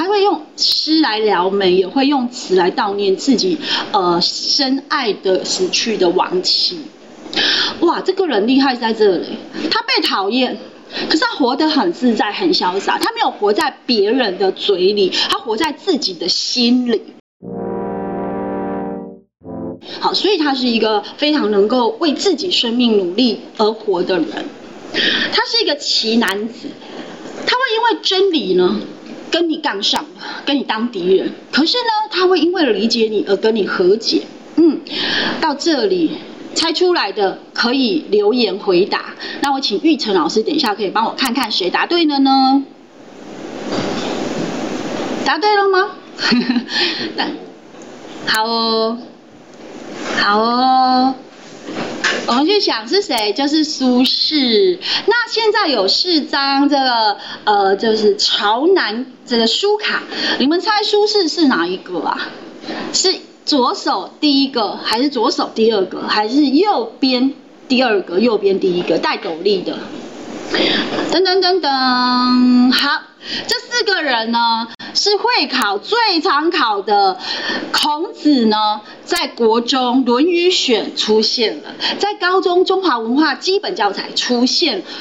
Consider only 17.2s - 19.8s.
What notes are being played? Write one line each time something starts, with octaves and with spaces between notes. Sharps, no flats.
A#1 F3 G3 A#3
F2 A2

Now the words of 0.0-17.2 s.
他会用诗来撩妹，也会用词来悼念自己呃深爱的死去的亡妻。哇，这个人厉害在这里，他被讨厌。可是他活得很自在，很潇洒。他没有活在别人的嘴里，他活在自己的心里。